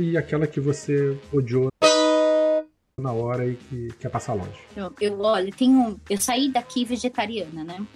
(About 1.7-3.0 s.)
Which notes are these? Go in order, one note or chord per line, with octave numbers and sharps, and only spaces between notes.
D#4 B4 D#5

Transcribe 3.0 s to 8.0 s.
na hora e que quer passar longe. Eu, eu olha, eu saí daqui vegetariana, né?